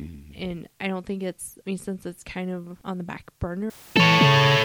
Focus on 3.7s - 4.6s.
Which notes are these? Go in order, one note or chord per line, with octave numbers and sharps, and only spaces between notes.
E3 A4 C#5
C#3